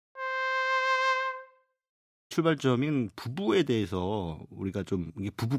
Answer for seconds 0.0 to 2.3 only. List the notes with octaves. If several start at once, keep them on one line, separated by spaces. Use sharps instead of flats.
C5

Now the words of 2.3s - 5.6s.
출발점인 부부에 대해서 우리가 좀 부부